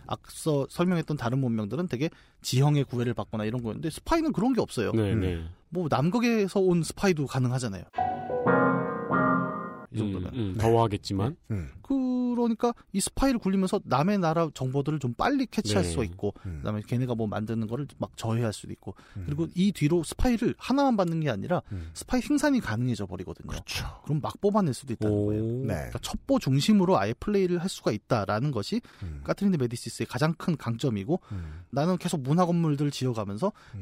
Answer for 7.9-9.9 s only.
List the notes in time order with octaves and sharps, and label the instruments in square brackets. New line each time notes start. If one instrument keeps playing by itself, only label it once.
[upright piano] F#5
B4
[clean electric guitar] C3 F3 G#3 C#4 [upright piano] A#4
[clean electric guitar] C2 C3 F3 G#3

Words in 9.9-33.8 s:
이 정도면. 음, 음, 더워하겠지만. 음. 그러니까 이 스파이를 굴리면서 남의 나라 정보들을 좀 빨리 캐치할 네. 수가 있고 음. 그다음에 걔네가 뭐 만드는 거를 막 저해할 수도 있고 음. 그리고 이 뒤로 스파이를 하나만 받는 게 아니라 음. 스파이 생산이 가능해져 버리거든요. 그렇죠. 그럼 막 뽑아낼 수도 있다는 오. 거예요. 네. 그러니까 첩보 중심으로 아예 플레이를 할 수가 있다라는 것이 음. 까트린드 메디시스의 가장 큰 강점이고 음. 나는 계속 문화 건물들을 지어가면서 음.